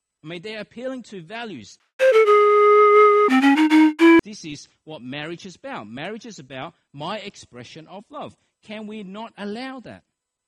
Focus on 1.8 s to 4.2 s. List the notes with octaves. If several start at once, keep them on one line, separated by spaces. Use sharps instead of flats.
C5
A4
G#4
C4
C#4
D#4
D#4
E4